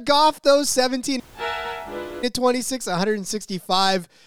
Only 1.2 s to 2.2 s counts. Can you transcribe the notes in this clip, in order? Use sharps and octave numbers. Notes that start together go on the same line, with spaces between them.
A#4 E5 F#5 G#5 A5
G#3 D4 E4 F4 B4